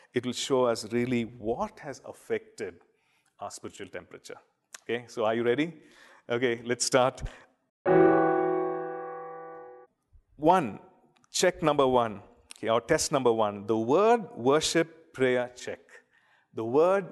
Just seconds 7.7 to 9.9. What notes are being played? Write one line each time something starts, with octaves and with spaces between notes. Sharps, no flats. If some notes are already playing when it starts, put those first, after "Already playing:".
E3 F#4 G4 C#5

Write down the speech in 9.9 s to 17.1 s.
One, check number one, okay, our test number one the word worship prayer check. The word